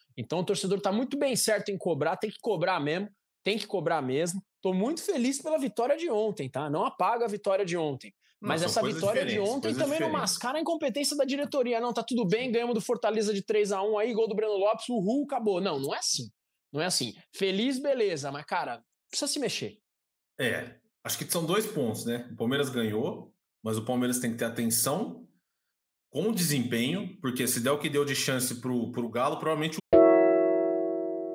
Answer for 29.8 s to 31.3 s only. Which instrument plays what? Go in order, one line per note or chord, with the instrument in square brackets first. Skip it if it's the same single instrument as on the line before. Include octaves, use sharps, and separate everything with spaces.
[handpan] E4 F#4 A#4 C#5 E5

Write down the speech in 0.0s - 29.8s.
Então o torcedor está muito bem certo em cobrar, tem que cobrar mesmo, tem que cobrar mesmo. Estou muito feliz pela vitória de ontem, tá? Não apaga a vitória de ontem Mas essa vitória de ontem também diferentes. não mascara a incompetência da diretoria. Não, tá tudo bem, ganhamos do Fortaleza de 3 a 1 aí, gol do Breno Lopes, o Ru acabou. Não, não é assim. Não é assim. Feliz, beleza, mas, cara, precisa se mexer. É, acho que são dois pontos, né? O Palmeiras ganhou, mas o Palmeiras tem que ter atenção com o desempenho, porque se der o que deu de chance pro, pro Galo, provavelmente